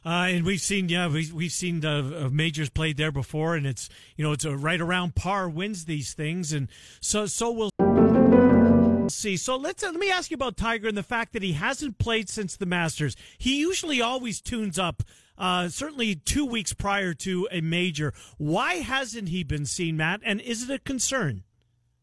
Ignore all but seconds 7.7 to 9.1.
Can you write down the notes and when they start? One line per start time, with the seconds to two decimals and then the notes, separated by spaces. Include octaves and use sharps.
7.79 F#1 G3 G4
7.97 F#3 A3 A4
8.15 F#1 C4 C5
8.32 F#3 B3 B4
8.49 F#1 G3 G4
8.68 F#1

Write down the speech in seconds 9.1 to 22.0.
see. So let's uh, let me ask you about Tiger and the fact that he hasn't played since the Masters. He usually always tunes up, uh, certainly two weeks prior to a major. Why hasn't he been seen, Matt? And is it a concern?